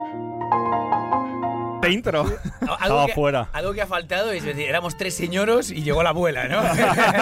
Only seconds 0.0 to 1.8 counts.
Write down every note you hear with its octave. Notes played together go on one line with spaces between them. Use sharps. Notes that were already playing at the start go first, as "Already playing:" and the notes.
Already playing: D#4 F5 A#5
A#2
A#2
A#5
A#3 G#5 C6
C6
D#4 F5 A#5
A#2 G#5 C6
C4 G#5 C6
A#2
F5 A#5
A#2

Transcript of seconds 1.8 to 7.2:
De intro. No, algo, que, fuera. algo que ha faltado es decir, éramos tres señoros y llegó la abuela, ¿no?